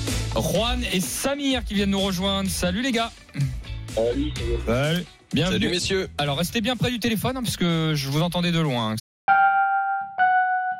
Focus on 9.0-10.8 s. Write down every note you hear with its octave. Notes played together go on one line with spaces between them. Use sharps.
G5 F6
F#5 F#6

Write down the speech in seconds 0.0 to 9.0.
Juan et Samir qui viennent nous rejoindre. Salut les gars. Salut. Bienvenue. Salut messieurs. Alors restez bien près du téléphone hein, puisque je vous entendais de loin, hein, que